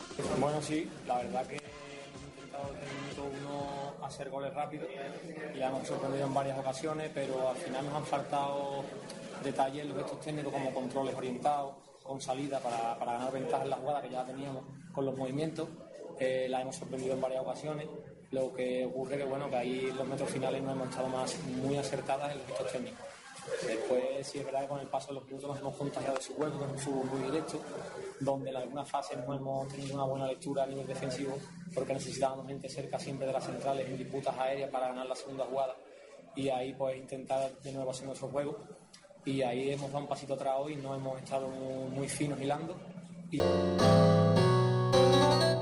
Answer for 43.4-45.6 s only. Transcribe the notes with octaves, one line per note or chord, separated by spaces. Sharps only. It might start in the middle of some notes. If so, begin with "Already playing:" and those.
Already playing: F#2 D3 F3
G#2 E3 G3 B3
B2 F#3
B2 F#3 C4
C#4
D4
D#4
E4